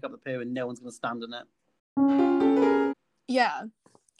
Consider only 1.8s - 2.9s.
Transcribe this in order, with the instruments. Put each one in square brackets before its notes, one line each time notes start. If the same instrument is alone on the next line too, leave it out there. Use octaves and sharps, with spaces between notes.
[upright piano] C#4
[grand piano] F4 G4
[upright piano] C#4 [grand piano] G4 A4
[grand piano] B4
G#4 A#4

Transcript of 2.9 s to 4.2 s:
Yeah.